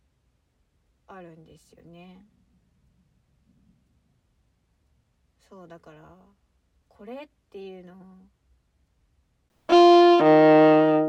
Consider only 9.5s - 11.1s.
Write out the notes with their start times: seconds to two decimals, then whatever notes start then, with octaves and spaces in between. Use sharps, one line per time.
9.71 F4
10.24 D#3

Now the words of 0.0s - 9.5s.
あるんですよね。そうだからこれっていうの